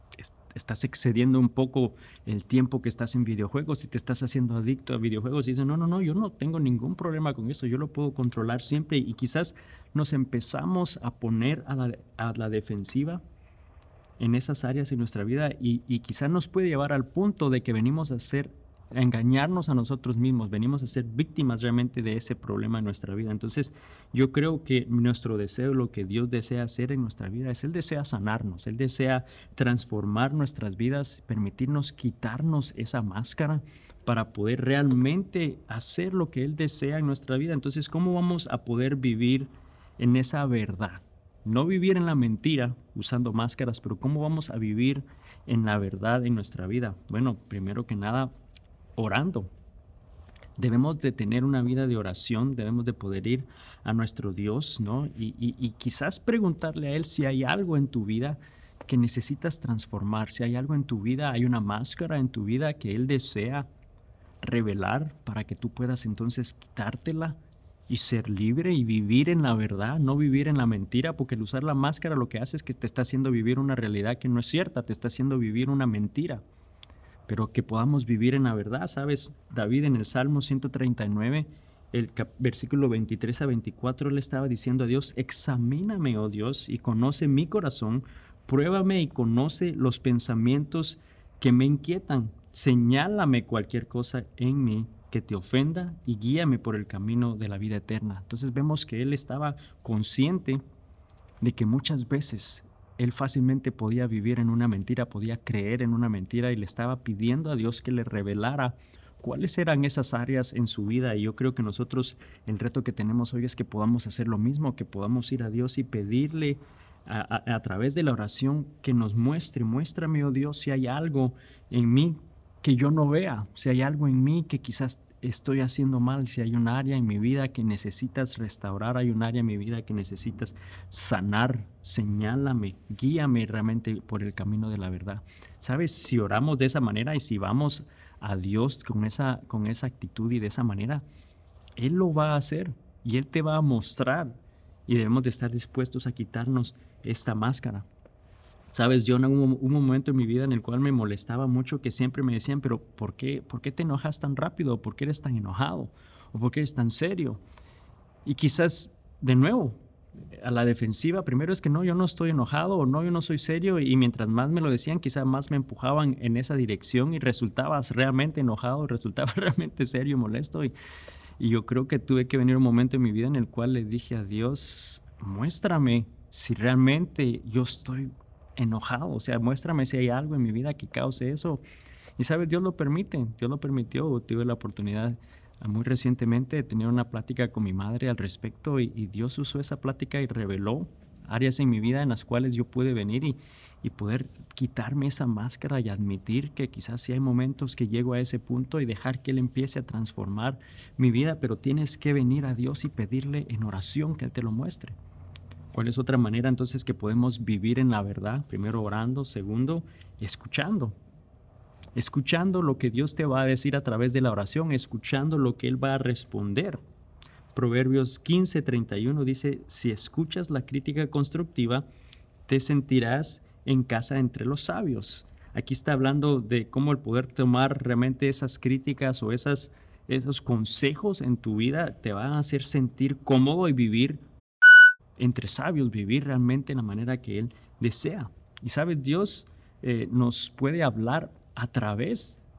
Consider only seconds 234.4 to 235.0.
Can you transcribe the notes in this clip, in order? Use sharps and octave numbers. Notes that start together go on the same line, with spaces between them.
F#6